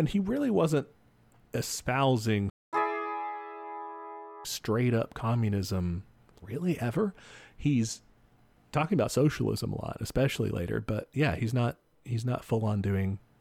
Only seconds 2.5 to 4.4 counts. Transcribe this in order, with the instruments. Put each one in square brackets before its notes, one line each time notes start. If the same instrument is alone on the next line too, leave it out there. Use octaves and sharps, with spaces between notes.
[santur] E4 G#4 D5 E5